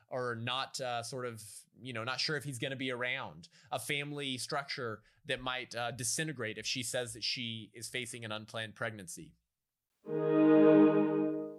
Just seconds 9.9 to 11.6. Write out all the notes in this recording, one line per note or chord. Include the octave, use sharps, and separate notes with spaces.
D#3 G#3 D#4 G#4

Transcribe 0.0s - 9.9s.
or not uh, sort of you know not sure if he's going to be around, a family structure that might uh, disintegrate if she says that she is facing an unplanned pregnancy